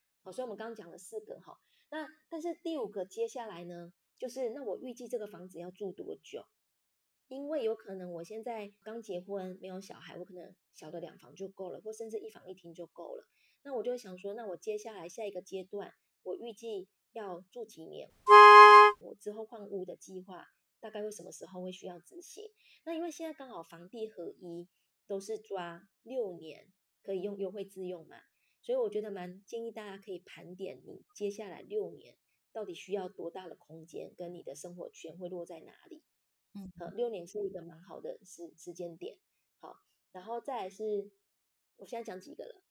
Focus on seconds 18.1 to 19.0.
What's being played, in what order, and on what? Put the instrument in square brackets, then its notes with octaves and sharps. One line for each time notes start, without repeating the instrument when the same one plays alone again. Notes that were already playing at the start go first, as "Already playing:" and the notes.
[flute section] G#4 C6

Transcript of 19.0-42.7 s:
我之后换屋的计划大概会什么时候会需要执行？那因为现在刚好房地合一都是抓六年可以用优惠自用嘛，所以我觉得蛮建议大家可以盘点你接下来六年。到底需要多大的空间，跟你的生活圈会落在哪里？嗯，好，六年是一个蛮好的时时间点。好，然后再来是，我现在讲几个了？